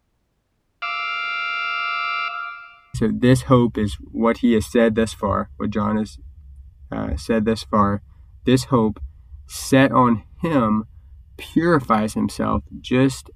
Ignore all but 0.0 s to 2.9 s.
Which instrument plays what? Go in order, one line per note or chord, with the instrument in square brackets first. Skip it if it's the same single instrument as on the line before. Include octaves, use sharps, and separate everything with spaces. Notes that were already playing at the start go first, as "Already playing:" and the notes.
[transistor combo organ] F5 D6 E6